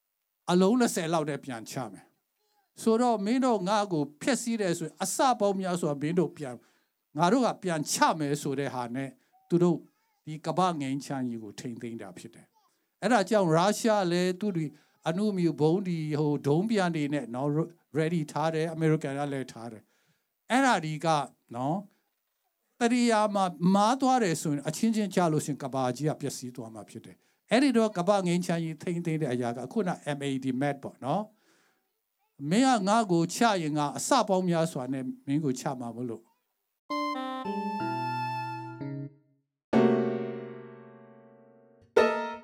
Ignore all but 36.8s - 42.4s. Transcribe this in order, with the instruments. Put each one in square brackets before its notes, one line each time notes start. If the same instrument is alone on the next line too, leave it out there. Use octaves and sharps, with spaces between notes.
[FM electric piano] D4 [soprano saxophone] C6
[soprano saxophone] C4
[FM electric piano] G3 G#3 [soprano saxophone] A5
[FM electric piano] B2 E4 F6
C#3 D#4
[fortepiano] C3 A3 A#3 C#4 F#4
A4 A#4 D#5 E5 A5 A#5